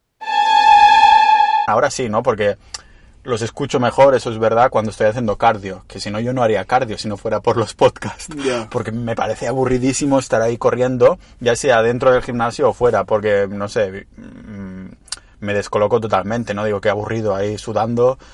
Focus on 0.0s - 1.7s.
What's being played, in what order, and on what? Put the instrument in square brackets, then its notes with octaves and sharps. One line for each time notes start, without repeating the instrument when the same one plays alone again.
[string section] G#5 A5